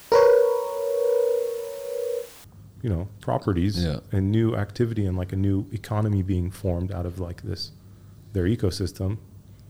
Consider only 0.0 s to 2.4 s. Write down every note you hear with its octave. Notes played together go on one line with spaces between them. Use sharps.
A#4 B4 C#5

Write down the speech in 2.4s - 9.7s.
you know, properties Yeah. and new activity and like a new economy being formed out of like this, their ecosystem.